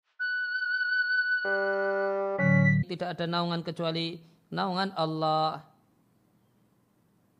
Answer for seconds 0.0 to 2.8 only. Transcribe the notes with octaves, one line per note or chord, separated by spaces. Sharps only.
F#6
G3
A2 D3 F#3 C#4 B6